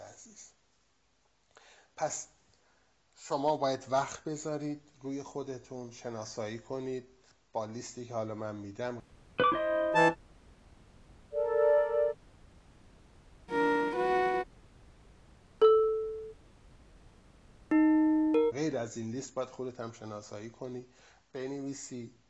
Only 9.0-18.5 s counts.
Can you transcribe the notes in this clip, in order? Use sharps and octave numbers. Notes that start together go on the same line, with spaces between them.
B4 D6
E4 C5 D#5
E3 A5
A4 A#4 D5
D4 A#4
F#4 B4
A4 E6
D#4
A#4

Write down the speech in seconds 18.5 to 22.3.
غیر از این لیست باید خودت هم شناسایی کنی بنویسی